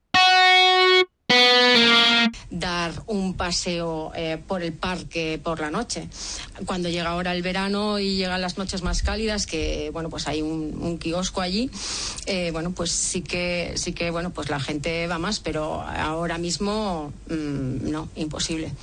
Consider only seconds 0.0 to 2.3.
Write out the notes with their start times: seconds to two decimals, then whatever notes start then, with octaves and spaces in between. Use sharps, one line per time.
0.15 F#4
1.30 B3
1.75 A#3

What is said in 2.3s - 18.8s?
dar un paseo eh, por el parque por la noche. Cuando llega ahora el verano y llegan las noches más cálidas, que bueno, pues hay un, kiosco allí, eh, bueno, pues sí que, sí que, bueno, pues la gente va más, pero ahora mismo mm, no, imposible.